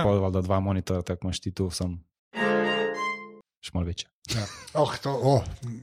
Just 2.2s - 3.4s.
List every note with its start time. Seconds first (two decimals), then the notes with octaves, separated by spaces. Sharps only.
2.34 D3 F3 G#3 A#5
2.65 A#5
2.95 C6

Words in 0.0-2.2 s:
pol, da dva monitora, tako imaš ti tu, sem